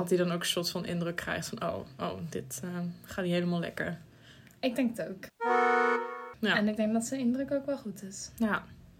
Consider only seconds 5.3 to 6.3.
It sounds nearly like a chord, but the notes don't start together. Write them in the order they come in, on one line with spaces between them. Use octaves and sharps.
A#4 B3 F#4 A4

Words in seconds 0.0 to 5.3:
Dat hij dan ook een soort van indruk krijgt van... Oh, oh dit eh, gaat niet helemaal lekker. Ik denk het ook.